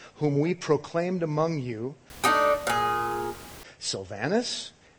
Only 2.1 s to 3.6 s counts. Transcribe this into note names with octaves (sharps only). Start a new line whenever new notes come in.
A3 D4 D#4 G4
A#2 G#4